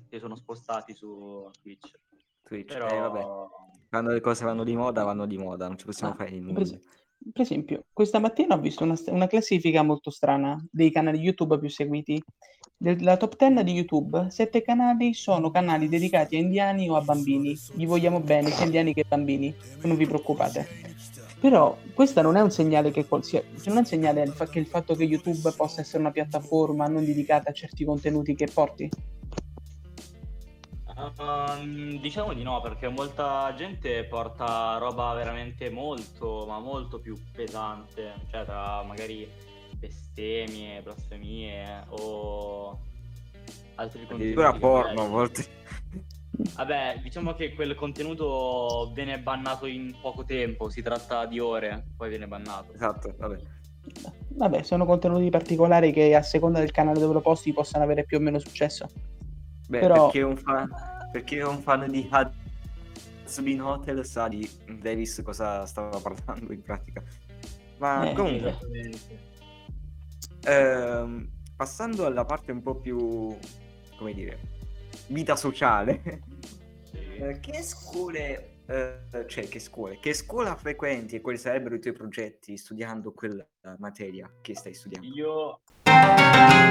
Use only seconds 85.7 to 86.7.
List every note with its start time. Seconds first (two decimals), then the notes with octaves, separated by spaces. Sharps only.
85.86 D#3 C4 C5
86.02 G3
86.17 C3 C#4 C#5
86.33 C3 C4 C5
86.47 F3 G#3 G#4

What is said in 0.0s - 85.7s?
si sono spostati su Twitch. Twitch, Però eh, vabbè. Quando le cose vanno di moda, vanno di moda, non ci possiamo Ah, fare per, nulla. es- per esempio, questa mattina ho visto una, una classifica molto strana dei canali YouTube più seguiti. Della top 10 di YouTube, sette canali sono canali dedicati a indiani o a bambini. Vi vogliamo bene, sia indiani che bambini, non vi preoccupate. Però questo non è un segnale che qualsiasi, non è un segnale che il fatto che YouTube possa essere una piattaforma non dedicata a certi contenuti che porti. Ehm, diciamo di no, perché molta gente porta roba veramente molto, ma molto più pesante, cioè tra magari bestemmie, blasfemie o altri contenuti. Addirittura porno a volte. Vabbè, diciamo che quel contenuto viene bannato in poco tempo, si tratta di ore, poi viene bannato. Esatto, vabbè. Vabbè, sono contenuti particolari che a seconda del canale dove lo posti possono avere più o meno successo. Beh, Però- perché, un fan, perché un fan di Hazbin Hotel sa di Davis cosa stava parlando in pratica. Ma Eh, comunque, Esattamente. Ehm, passando alla parte un po' più, come dire, vita sociale, eh, che scuole, eh, cioè che scuole, che scuola frequenti e quali sarebbero i tuoi progetti studiando quella materia che stai studiando? Io